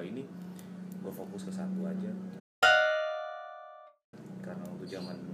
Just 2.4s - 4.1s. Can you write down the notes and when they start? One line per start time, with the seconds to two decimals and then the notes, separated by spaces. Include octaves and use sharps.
2.62 D5 D#5 F5 F#5